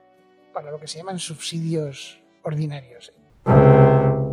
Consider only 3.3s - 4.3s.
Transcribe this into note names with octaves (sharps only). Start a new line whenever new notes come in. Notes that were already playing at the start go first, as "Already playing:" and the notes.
C#2 C3